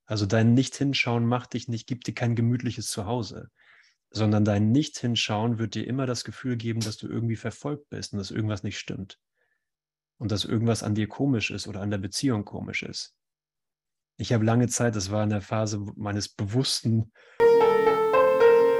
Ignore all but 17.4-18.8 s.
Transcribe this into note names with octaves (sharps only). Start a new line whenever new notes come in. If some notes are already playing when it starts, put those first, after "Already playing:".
Already playing: A#4
A4
A4
C5
A#4